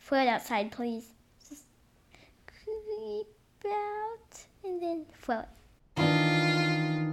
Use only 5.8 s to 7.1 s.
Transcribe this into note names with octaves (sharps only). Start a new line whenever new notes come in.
D#3 E3 D4 F4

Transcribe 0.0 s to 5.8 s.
Throw it outside, please. Just creep out and then throw it.